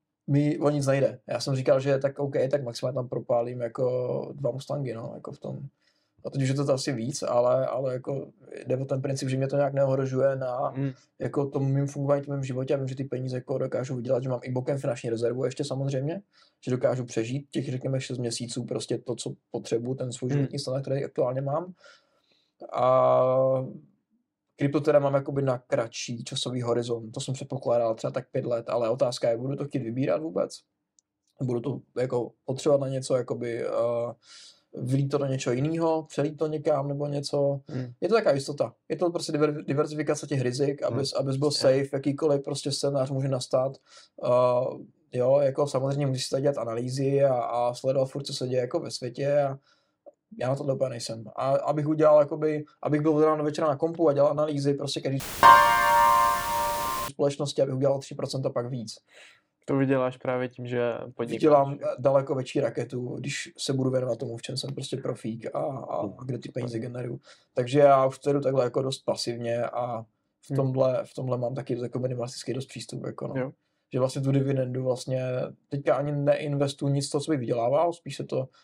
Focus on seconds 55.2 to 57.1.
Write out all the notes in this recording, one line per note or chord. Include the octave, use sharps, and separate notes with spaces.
D5 F5 A#5 C6 C#6 G6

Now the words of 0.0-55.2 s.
mi o nic nejde. Já jsem říkal, že tak OK, tak maximálně tam propálím jako dva Mustangy, no, jako v tom, a teď už je to asi víc, ale, ale jako jde o ten princip, že mě to nějak neohrožuje na mm. jako tom mým fungování, v mém životě. Já vím, že ty peníze jako dokážu vydělat, že mám i bokem finanční rezervu ještě samozřejmě, že dokážu přežít těch, řekněme, 6 měsíců prostě to, co potřebuji, ten svůj mm. životní standard, který aktuálně mám. A krypto teda mám jakoby na kratší časový horizont, to jsem předpokládal třeba tak pět let, ale otázka je, budu to chtít vybírat vůbec? Budu to jako potřebovat na něco, jakoby uh, vlít to do něčeho jiného, přelít to někam nebo něco. Hmm. Je to taková jistota. Je to prostě diver, diverzifikace těch rizik, abys, hmm. abys byl safe, jakýkoliv prostě scénář může nastat. Uh, jo, jako samozřejmě musíš si dělat analýzy a, a sledovat furt, co se děje jako ve světě a já na to úplně nejsem. A abych udělal, jakoby, abych byl ráno večera na kompu a dělal analýzy prostě každý